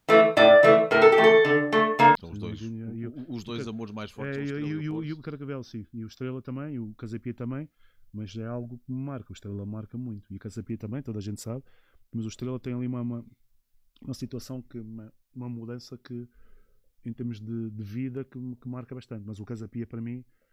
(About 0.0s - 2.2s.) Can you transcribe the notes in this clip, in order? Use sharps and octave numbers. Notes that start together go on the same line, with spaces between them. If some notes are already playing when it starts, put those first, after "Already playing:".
E3 A3
A2 D5
E3 A3
A2 A#4
A4
G4
E3 A3
A4
D3
A3
D3 A#3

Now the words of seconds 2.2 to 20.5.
São os dois, os dois amores mais fortes. é, o e, e, o e o Carcavel, sim. E o Estrela também, e o Casapia também. Mas é algo que me marca. O Estrela marca muito. E o Casapia também, toda a gente sabe. Mas o Estrela tem ali uma, uma, uma situação, que uma, uma mudança que, em termos de, de vida, que, que marca bastante. Mas o Casapia, para mim,